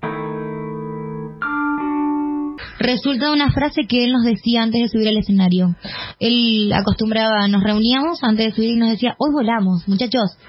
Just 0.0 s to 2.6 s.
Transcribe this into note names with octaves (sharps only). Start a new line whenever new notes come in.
D#3 A3 D#4 E4
D4 D6 F6
D4 F#4